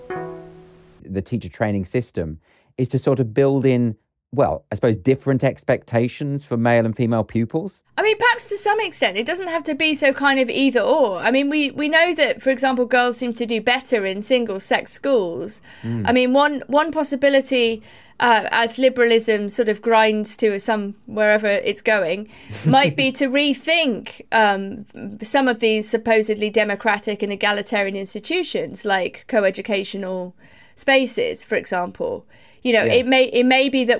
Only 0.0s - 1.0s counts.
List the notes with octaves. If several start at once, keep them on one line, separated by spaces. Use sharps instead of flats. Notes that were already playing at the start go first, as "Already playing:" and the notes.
Already playing: B3
F#4
E3 E4